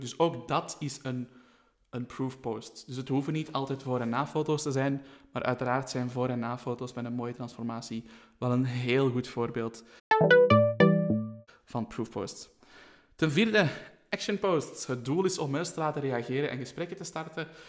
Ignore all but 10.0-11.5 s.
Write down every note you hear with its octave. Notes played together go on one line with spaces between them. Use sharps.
A4
E3 G3
B4
A2 D5
E3 G3 D5
A2